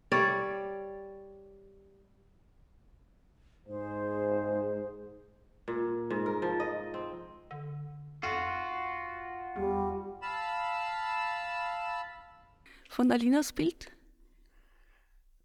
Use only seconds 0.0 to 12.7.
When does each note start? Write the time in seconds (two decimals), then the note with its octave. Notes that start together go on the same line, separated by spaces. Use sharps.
0.12 G3 C#5 D5
3.67 G#2 G#4 C5
5.68 A#2
6.10 G#2
6.26 A#4
6.42 F3
6.60 D#5
6.94 C4
7.51 D3
8.23 F2 F4 F#4
9.56 E2 G3
10.22 F5 A5 B5 E6